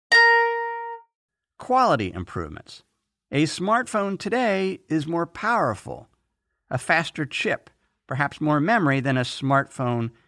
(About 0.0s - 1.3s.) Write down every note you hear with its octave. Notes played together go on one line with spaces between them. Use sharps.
A#4 A#5